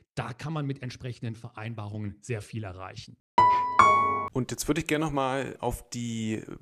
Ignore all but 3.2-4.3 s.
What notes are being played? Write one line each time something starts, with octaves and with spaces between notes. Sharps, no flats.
B5
C#6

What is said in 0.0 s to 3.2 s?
da kann man mit entsprechenden Vereinbarungen sehr viel erreichen.